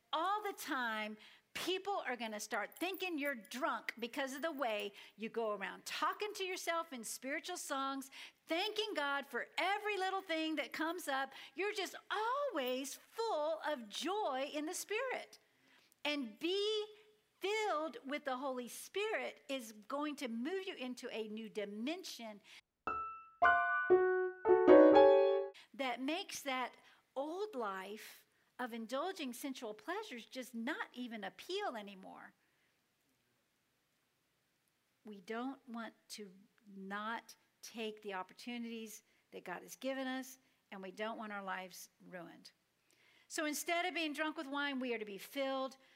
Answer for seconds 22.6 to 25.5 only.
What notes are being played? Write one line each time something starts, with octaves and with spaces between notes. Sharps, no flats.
E6
F5 C6 D6 F#6
F#4
F#4 A4
D4 D#4 F#4 B4 C#5
G4 A4 C#5 G#5